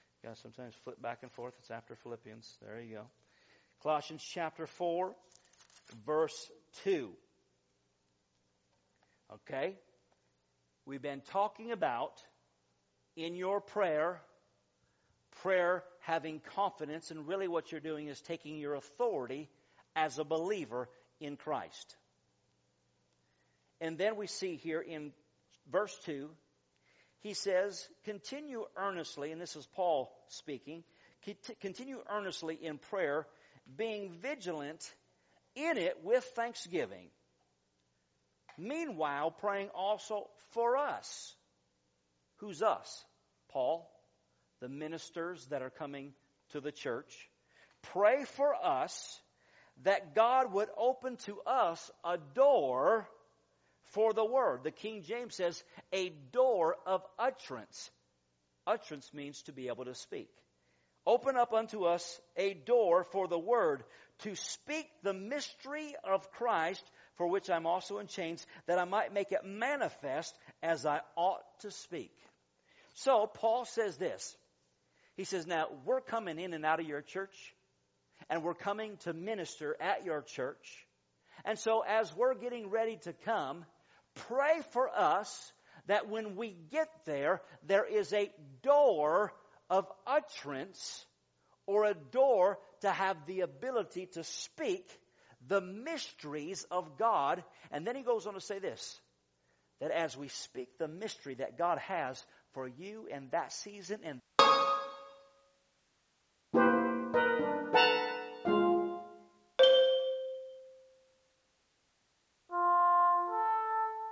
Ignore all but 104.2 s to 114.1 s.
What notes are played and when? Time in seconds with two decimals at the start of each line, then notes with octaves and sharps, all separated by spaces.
104.39 C#5 D#6
106.54 A#3 E4 G4 B4 C5
107.14 A#4 B4 D#5
107.39 D4
107.73 A4 B4 F#5 A5 A#5
108.45 G#3 F4 F5
109.59 C5 G7
112.52 F4
113.30 A4